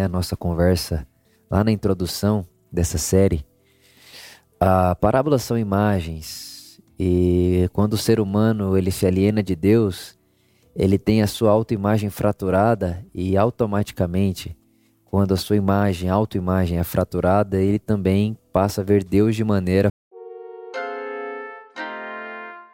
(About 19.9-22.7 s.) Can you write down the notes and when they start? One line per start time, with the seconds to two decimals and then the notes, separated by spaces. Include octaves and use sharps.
20.13 F#4 A4 A#4
20.74 B3 C#4 G#4 A4 C5 F5 F#6
21.76 A3 C4 D#4 F4 G4